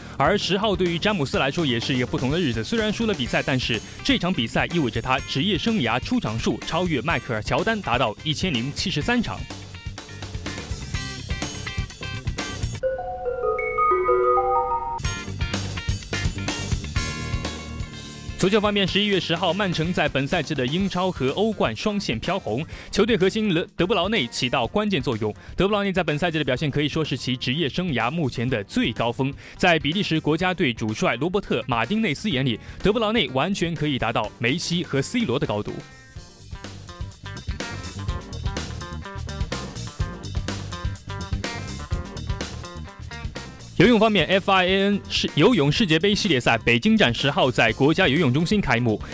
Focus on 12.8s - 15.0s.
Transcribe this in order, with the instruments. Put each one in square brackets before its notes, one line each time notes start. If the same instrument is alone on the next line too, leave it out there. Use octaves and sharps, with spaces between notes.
[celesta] C5
F#5
B4
A4
C#7
D#6
F#4
B4
D#6
G5
A#5
A#5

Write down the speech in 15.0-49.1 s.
足球方面，十一月十号，曼城在本赛季的英超和欧冠双线飘红，球队核心德德布劳内起到关键作用。德布劳内在本赛季的表现可以说是其职业生涯目前的最高峰。在比利时国家队主帅罗伯特·马丁内斯眼里，德布劳内完全可以达到梅西和 C 罗的高度。游泳方面，FIAN 世游泳世界杯系列赛北京站十号在国家游泳中心开幕。